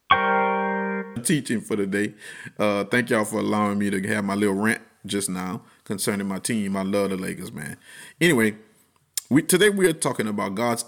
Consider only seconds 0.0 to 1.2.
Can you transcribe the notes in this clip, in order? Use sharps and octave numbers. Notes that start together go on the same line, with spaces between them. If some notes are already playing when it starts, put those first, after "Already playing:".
G3 A#4 C5 G5 C#6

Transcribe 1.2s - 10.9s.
teaching for the day. Uh, thank y'all for allowing me to have my little rant just now concerning my team. I love the Lakers, man. Anyway. We, today we are talking about God's